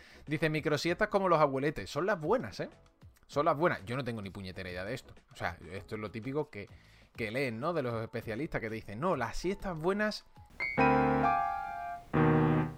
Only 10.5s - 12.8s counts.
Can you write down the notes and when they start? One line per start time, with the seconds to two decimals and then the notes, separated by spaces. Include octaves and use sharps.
10.60 C7 C#7
10.77 D2 C4 A#4 G5 B5 D#7
11.23 F5 G5 G#5 D6
12.14 D#2 B2 D#3